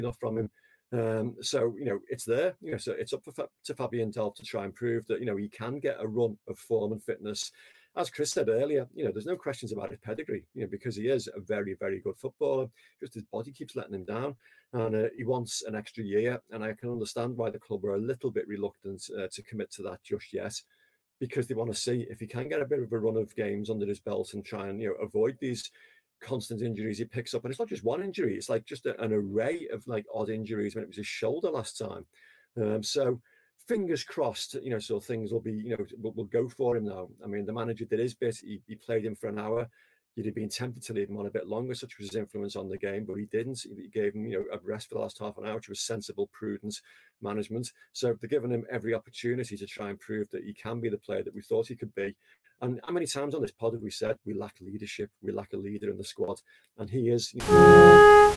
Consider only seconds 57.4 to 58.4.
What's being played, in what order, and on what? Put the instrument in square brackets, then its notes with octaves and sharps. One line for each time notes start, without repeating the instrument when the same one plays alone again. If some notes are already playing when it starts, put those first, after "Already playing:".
[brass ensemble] F#2 C#3 F3 G#4